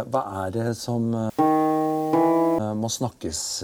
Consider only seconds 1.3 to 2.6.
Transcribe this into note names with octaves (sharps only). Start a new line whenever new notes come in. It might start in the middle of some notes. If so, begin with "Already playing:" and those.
D#3
E3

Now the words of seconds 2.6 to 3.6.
må snakkes